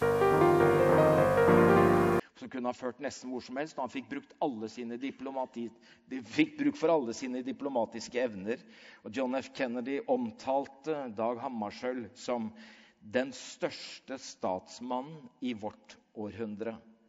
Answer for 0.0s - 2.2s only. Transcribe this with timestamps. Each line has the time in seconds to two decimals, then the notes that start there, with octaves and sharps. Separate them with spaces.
0.01 G1 A#4
0.21 G4
0.31 F2 D#3
0.41 F4
0.60 G1 A#4
0.79 C5
0.89 F2 D#3
0.98 D#5
1.18 G1 C5
1.37 A#4
1.47 G2 F3 A#3
1.57 F4
1.69 G4
1.76 G1 F4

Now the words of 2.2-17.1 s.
som kunne ha ført nesten hvor som helst. Og han fikk fikk bruk for alle sine diplomatiske evner. Og John F. Kennedy omtalte Dag Hammarskjöld som den største statsmannen i vårt århundre.